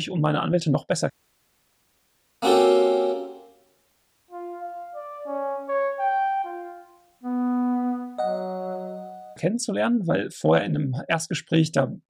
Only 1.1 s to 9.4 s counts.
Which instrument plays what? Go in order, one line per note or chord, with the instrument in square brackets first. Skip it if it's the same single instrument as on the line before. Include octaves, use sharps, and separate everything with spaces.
[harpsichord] A#3 C4 C#4 F#4 G4 A4
[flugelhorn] F4
F5
D5
C#4
C#5
G5
F4
[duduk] B3
[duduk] F#3 [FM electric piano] D#5 F#5